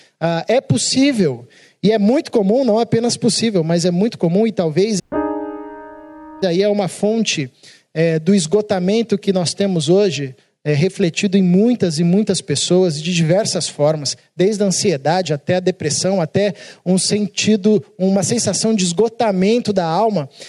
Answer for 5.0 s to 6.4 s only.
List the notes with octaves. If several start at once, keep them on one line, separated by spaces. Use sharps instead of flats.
D4 D#4 G#4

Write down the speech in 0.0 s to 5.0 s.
Uh, é possível, e é muito comum, não apenas possível, mas é muito comum, e talvez